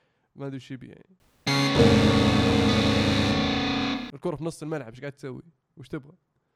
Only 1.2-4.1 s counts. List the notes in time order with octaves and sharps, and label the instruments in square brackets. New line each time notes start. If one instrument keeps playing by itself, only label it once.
[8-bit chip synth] C#3 C7 [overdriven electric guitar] B3 C#4
[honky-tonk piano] F1 A#3 [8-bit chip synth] D#2 G#2
[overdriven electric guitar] B3 C#4